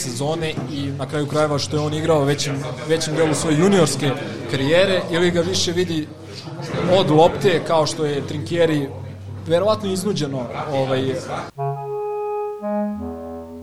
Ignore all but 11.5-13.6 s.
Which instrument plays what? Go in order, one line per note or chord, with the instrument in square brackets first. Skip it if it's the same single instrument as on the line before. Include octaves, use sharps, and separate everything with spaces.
[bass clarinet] C#3
G#4
G#3
E2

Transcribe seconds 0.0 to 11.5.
sezone i na kraju krajeva što je on igrao većim, većim delu svoje juniorske karijere? Ili ga više vidi od lopte kao što je Trinkieri verovatno iznuđeno ovaj,